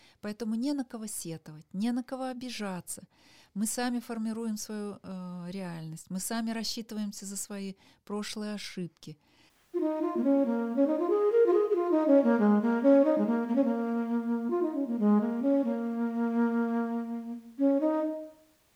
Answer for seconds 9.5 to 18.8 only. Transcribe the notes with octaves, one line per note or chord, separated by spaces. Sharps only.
F4
D#4
F4
A#3
C#4
A#3
C#4
D#4
F4
G#4
A#4
F4
G#4
G#4
F4
D#4
C#4
A#3
G#3
A#3
C#4
D#4
G#3
A#3
A#3
C#4
A#3
F4
D#4
C#4
A#3
G#3
A#3
C#4
A#3
C#4
D#4